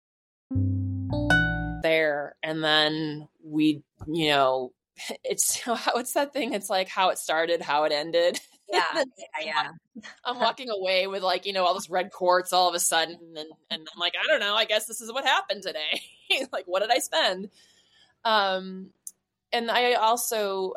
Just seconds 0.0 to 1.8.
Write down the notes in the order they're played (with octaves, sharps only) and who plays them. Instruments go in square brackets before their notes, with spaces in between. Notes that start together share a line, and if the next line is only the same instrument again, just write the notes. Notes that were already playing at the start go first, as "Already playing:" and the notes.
[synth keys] G2 C4
[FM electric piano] A#1 D4
[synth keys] E3 [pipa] F#5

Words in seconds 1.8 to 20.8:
there and then we, you know, it's what's that thing? It's like how it started, how it ended. Yeah, yeah, yeah. I'm walking away with like you know all this red quartz all of a sudden, and and I'm like, I don't know. I guess this is what happened today. like, what did I spend? Um, and I also,